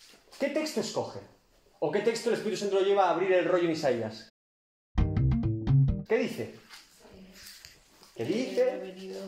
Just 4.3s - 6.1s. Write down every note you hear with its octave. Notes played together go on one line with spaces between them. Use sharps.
G2 D#3
C2
A#3
A2
C#3 C4
D#3 G3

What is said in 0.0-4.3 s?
¿Qué texto escoge? ¿O qué texto el Espíritu Santo lo lleva a abrir el rollo en Isaías?